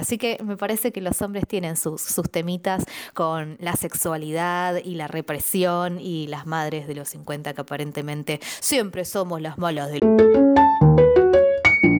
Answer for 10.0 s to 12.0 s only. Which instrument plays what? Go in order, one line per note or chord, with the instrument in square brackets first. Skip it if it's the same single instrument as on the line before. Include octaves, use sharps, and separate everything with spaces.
[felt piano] A3
A4
C#4
A5
D#2
B4
F#4
C#5
C#7
A#1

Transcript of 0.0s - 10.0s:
Así que me parece que los hombres tienen sus, sus temitas con la sexualidad y la represión y las madres de los 50 que aparentemente siempre somos las malas de